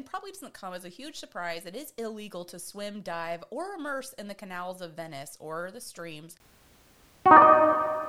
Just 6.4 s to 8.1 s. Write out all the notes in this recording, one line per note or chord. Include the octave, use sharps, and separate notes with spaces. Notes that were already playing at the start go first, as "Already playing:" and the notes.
F#4
D#4
D5
D#5